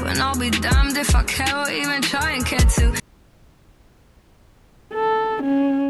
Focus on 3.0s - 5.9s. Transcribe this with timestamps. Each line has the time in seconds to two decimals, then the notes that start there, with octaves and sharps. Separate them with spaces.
4.94 A4
5.43 C#4